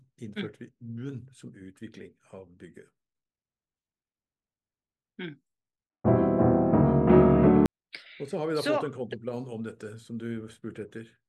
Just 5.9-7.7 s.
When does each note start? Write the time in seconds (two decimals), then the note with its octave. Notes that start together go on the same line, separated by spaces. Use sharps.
6.04 E2 B2 G3 C4 E4
6.38 E2 B2 G3 C4 E4
6.73 D2 C#3 F#3 A#3 D#4
7.07 D2 C#3 F#3 A#3 D#4
7.42 D3 F#3 A3 D4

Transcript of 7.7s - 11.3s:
Og så har vi da Så- fått en kontoplan om dette, som du spurte etter.